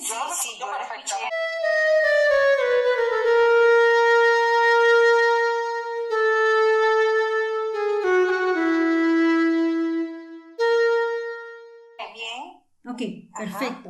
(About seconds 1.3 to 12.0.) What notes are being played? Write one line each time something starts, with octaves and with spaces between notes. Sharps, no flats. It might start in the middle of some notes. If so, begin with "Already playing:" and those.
Already playing: E5
D#5
D5
C#5
C5
B4
B4
A#4
A4
A#4
A4
G#4
G#4
F#4
G#4
F#4
E4
A#4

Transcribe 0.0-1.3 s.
Sí, sí, yo lo escuché